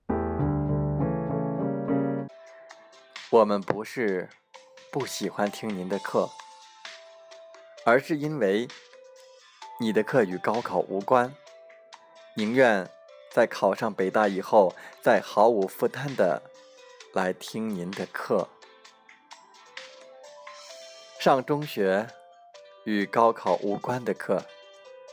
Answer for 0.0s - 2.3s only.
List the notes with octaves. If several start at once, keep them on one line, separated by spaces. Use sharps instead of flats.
E2 E3 A3 E4 G4
D2 D3 G3
D2 D3 G3
C#3 E3 A3 C#4
C#3 E3 A3 C#4
C#3 G3 A#3 C#4
C#3 G3 A#3 C#4